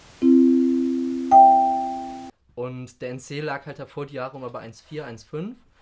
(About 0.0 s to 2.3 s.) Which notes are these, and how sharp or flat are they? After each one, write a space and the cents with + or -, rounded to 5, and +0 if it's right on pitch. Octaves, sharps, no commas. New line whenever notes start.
C4 +0 E4 +40
E5 +0 G5 +0